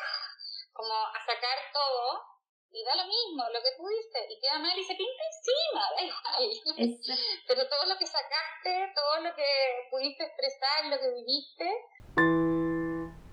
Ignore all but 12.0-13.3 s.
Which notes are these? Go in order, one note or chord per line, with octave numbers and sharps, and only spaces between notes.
E3 C6 A6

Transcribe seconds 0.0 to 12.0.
como a sacar todo y da lo mismo lo que tú dices y queda mal y se pinta encima, da igual. Pero todo lo que sacaste, todo lo que pudiste expresar, lo que viviste,